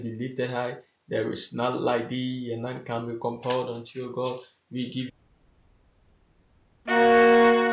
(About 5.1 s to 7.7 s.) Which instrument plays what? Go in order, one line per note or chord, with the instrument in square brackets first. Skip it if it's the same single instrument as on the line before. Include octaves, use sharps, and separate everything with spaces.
[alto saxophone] A#3 [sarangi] F#4